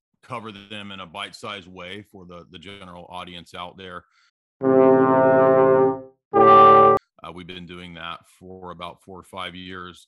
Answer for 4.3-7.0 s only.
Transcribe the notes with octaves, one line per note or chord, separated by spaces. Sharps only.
A1 C3
A2 D3 G4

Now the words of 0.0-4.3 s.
cover them in a bite-sized way for the the general audience out there.